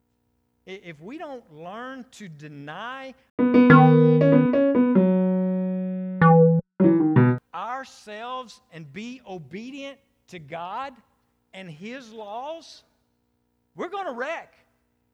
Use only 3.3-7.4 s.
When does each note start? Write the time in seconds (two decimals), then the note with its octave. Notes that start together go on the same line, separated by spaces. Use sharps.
3.39 B3
3.54 B3
3.70 D#3 B3
4.21 C#4
4.32 B3
4.53 C#4
4.75 B3
4.95 F#3
6.21 E3
6.80 F#3
6.84 E3
7.00 D#3
7.16 B2